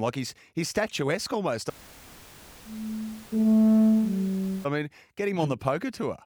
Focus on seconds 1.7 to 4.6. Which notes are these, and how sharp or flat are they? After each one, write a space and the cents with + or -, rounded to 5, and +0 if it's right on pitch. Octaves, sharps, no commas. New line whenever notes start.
A3 -15
A3 -10
G3 -45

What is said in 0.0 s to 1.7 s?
Like he's he's statuesque almost.